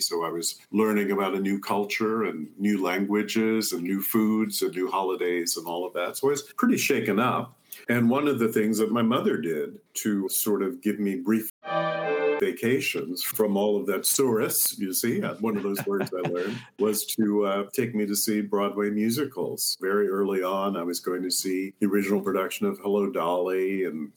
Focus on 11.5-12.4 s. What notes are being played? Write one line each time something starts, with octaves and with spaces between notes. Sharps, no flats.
E3 D5 D#5 G5
D4 A4 C5 G5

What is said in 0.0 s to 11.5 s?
So I was learning about a new culture and new languages and new foods and new holidays and all of that. So I was pretty shaken up. And one of the things that my mother did to sort of give me brief